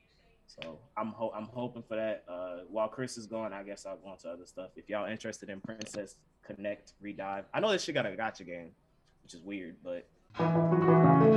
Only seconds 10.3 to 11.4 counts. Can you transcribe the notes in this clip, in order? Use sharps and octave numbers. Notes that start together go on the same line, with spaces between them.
E3 E4
E3 E4
F#3 F#4
F#4
E3 E4
C#3 C#4
A3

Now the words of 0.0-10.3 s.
So I'm ho- I'm hoping for that. Uh, while Chris is gone, I guess I'll go on to other stuff. If y'all interested in Princess Connect Redive, I know this shit got a gacha game, which is weird, but